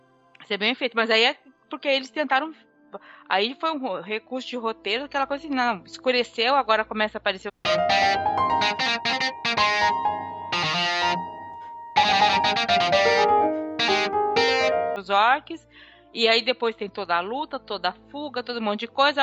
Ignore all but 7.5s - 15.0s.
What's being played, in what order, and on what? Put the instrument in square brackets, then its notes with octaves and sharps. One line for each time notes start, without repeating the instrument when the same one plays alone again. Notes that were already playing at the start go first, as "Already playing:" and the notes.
[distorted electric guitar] F3 [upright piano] D#5
[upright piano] F5
[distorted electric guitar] G3 [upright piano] G5
[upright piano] G5
G5
G#5
C6
A#5
[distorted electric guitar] G#3
C4
A#3
A#3
C4
C4
A#3
[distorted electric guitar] G#3 [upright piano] C6
[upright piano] A#5
G#5
[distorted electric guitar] F3
D#3
F3
[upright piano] A#5
[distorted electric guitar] G3 [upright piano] G#5
[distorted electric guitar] G#3
[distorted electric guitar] G3 [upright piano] G5
[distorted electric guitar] G#3 [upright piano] G#5
[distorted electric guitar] G3
[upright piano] A#5
[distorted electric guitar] G#3 [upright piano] G5
[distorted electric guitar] A#3
[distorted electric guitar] G3 [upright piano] F5
[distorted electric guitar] F3
[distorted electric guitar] G3 [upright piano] D5
[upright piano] A#4
G#4
G#4
D#4
[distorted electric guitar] A#3
[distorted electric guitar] G#3 [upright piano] G4
[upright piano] G#4
[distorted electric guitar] C4 [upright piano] A#4
[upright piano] C5
D#5
F5